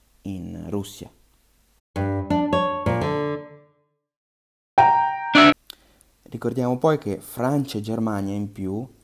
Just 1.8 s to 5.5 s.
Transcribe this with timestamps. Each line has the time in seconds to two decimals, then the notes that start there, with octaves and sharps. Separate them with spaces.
1.96 G2
2.30 D4
2.53 C#5
2.86 A#2
3.01 D3
4.78 G5 A#5
5.35 D4 D5 E5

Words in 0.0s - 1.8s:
in Russia.